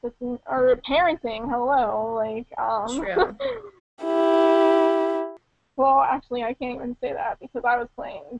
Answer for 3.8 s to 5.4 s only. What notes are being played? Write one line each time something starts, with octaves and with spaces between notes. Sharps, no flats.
E4 G4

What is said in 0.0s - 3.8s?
it's, or parenting. Hello, like um. True.